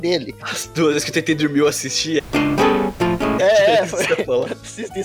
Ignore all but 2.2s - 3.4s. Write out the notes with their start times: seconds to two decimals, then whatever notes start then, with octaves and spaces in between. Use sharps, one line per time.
2.33 C#2 D4 F5
2.58 G3 B3 C#4 F#4 G#4 A4
3.00 A2 F3 F4
3.20 A2 G#3 C#4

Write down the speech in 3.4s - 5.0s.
É, isso foi-. Assisti